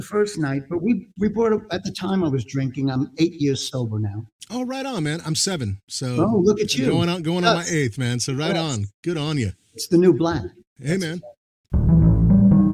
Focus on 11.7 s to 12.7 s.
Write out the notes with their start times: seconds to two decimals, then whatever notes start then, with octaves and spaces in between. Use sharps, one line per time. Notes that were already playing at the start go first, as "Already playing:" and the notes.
11.73 D1
11.89 E3
12.02 A1
12.30 G3
12.51 D#3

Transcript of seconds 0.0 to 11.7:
first night, but we we brought up at the time I was drinking. I'm eight years sober now. Oh, right on, man. I'm seven, so Oh, look at you! going on going on my eighth, man. So right Yes. on. Good on you. It's the new black. Hey, man.